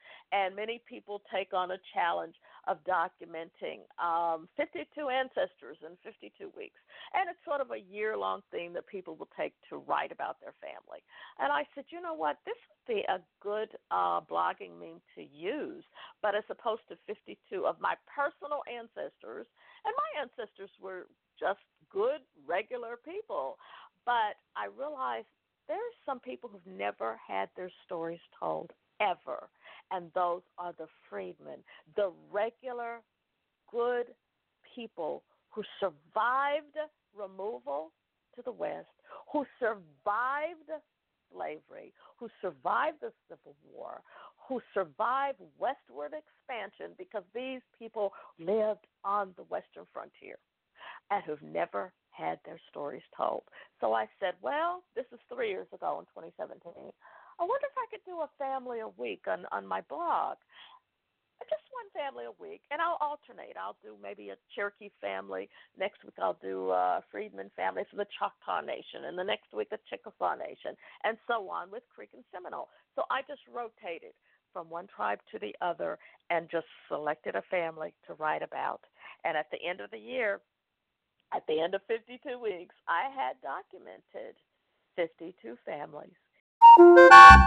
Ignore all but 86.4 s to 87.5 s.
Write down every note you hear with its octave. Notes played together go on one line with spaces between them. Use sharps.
A#5
F4
C5
G5 A5 C#6 F#6
C2